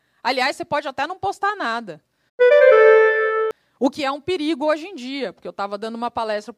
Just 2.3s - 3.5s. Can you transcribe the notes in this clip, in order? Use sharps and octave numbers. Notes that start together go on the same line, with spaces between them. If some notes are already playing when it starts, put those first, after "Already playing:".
B4
D5
C5
A4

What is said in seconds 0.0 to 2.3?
Aliás, você pode até não postar nada.